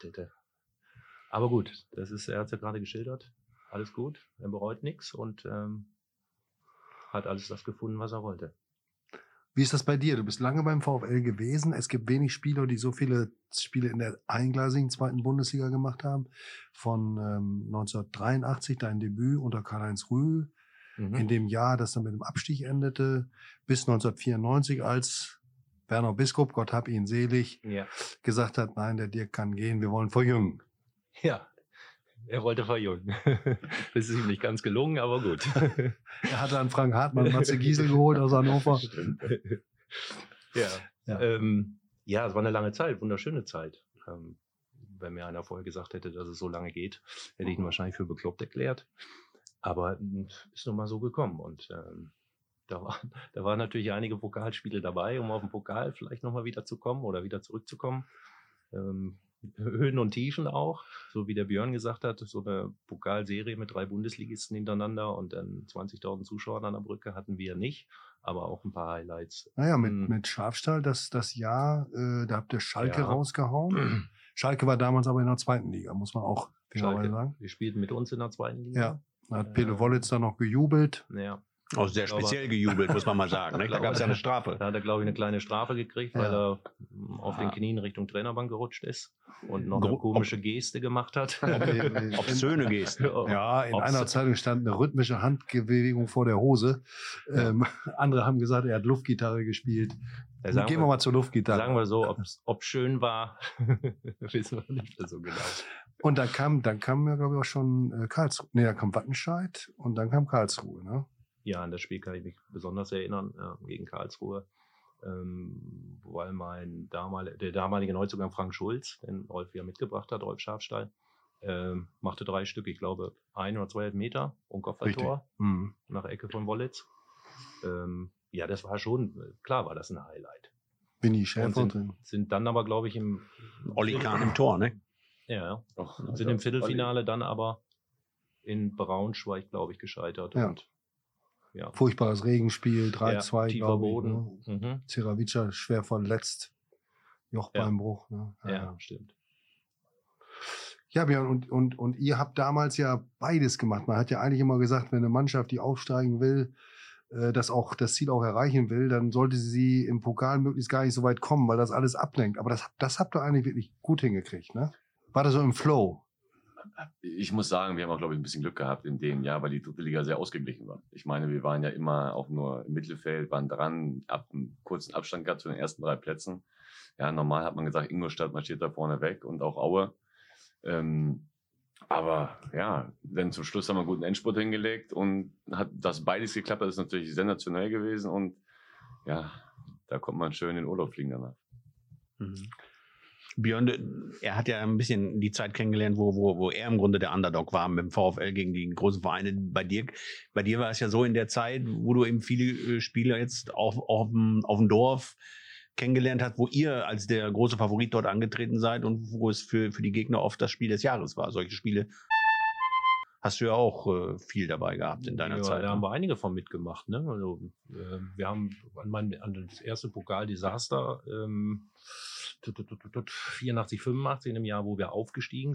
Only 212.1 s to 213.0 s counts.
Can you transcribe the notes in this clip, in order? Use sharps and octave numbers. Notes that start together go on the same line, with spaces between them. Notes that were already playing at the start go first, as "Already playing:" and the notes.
Already playing: A5
C6
C6
C6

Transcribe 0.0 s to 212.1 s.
hätte. Aber gut, das ist, er hat es ja gerade geschildert. Alles gut, er bereut nichts und ähm, hat alles das gefunden, was er wollte. Wie ist das bei dir? Du bist lange beim VfL gewesen. Es gibt wenig Spieler, die so viele Spiele in der eingleisigen zweiten Bundesliga gemacht haben. Von ähm, 1983, dein Debüt unter Karl-Heinz Rühl, mhm. in dem Jahr, das dann mit dem Abstieg endete, bis 1994 als Werner Biskup, Gott hab ihn selig, ja. gesagt hat, nein, der Dirk kann gehen, wir wollen verjüngen. Ja, er wollte verjüngen. das ist ihm nicht ganz gelungen, aber gut. er hat dann Frank Hartmann Matze Giesel geholt aus Hannover. ja. Ja. Ähm, ja, es war eine lange Zeit, wunderschöne Zeit. Ähm, wenn mir einer vorher gesagt hätte, dass es so lange geht, hätte ich ihn wahrscheinlich für bekloppt erklärt. Aber hm, ist nun mal so gekommen und ähm, da, war, da waren natürlich einige Pokalspiele dabei, um auf den Pokal vielleicht nochmal wieder zu kommen oder wieder zurückzukommen. Ähm, Höhen und Tiefen auch, so wie der Björn gesagt hat, so eine Pokalserie mit drei Bundesligisten hintereinander und dann 20.000 Zuschauern an der Brücke hatten wir nicht, aber auch ein paar Highlights. Naja, mit, Hm. mit Schafstall, das, das Jahr, äh, da habt ihr Schalke Ja. rausgehauen. Schalke war damals aber in der zweiten Liga, muss man auch fairerweise sagen. wir spielten mit uns in der zweiten Liga. Ja. Da hat Pele Wollitz dann noch gejubelt. Ja, Auch sehr Aber- speziell gejubelt, muss man mal sagen. Ne? Da gab es ja eine Strafe. Da hat er, glaube ich, eine kleine Strafe gekriegt, weil Ja. er mm, auf den Knien Richtung Trainerbank gerutscht ist und noch eine komische Geste gemacht hat. Obszöne Gesten. Ja, in Ob's- einer Zeitung stand eine rhythmische Handbewegung vor der Hose. Ähm, andere haben gesagt, er hat Luftgitarre gespielt. Ja, sagen Gehen wir mal zur Luftgitarre. Sagen wir so, ob schön war, wissen wir nicht so genau. Und dann kam, dann kam ja, glaube ich, auch schon äh, Karlsruhe. Nee, da kam Wattenscheid und dann kam Karlsruhe, ne? Ja, an das Spiel kann ich mich besonders erinnern, äh, gegen Karlsruhe, ähm, weil mein damal der damalige Neuzugang Frank Schulz, den Rolf ja mitgebracht hat, Rolf Schafstall, ähm, machte drei Stück, ich glaube, ein oder zwei Meter und Kopfballtor Mhm. nach Ecke von Wollitz. Ähm, ja, das war schon, klar war das ein Highlight. Winnie Und Schäfer sind, drin. sind dann aber, glaube ich, im Olli Kahn im Tor, ne? ja, Och, sind im Viertelfinale dann aber in Braunschweig, glaube ich, gescheitert. Ja. Und ja, Furchtbares Regenspiel, 3-2, ja, tiefer glaube ich. Boden. Ne? Mhm. Ceravica schwer verletzt. Jochbeinbruch. Ne? Ja, stimmt. Ja, Björn, und, und, und ihr habt damals ja beides gemacht. Man hat ja eigentlich immer gesagt, wenn eine Mannschaft, die aufsteigen will, äh, das auch das Ziel auch erreichen will, dann sollte sie im Pokal möglichst gar nicht so weit kommen, weil das alles ablenkt. Aber das, das habt ihr eigentlich wirklich gut hingekriegt, ne? War das so im Flow? Ich muss sagen, wir haben auch, glaube ich, ein bisschen Glück gehabt in dem Jahr, weil die dritte Liga sehr ausgeglichen war. Ich meine, wir waren ja immer auch nur im Mittelfeld, waren dran, ab einen kurzen Abstand gehabt zu den ersten drei Plätzen. Ja, normal hat man gesagt, Ingolstadt marschiert da vorne weg und auch Aue. Ähm, aber ja, dann zum Schluss haben wir einen guten Endspurt hingelegt und hat das beides geklappt. Das ist natürlich sensationell gewesen und ja, da kommt man schön in den Urlaub fliegen danach. Mhm. Björn, er hat ja ein bisschen die Zeit kennengelernt, wo, wo, wo er im Grunde der Underdog war mit dem VfL gegen die großen Vereine. Bei dir, bei dir war es ja so in der Zeit, wo du eben viele äh, Spieler jetzt auf, auf, dem, auf dem Dorf kennengelernt hast, wo ihr als der große Favorit dort angetreten seid und wo es für, für die Gegner oft das Spiel des Jahres war. Solche Spiele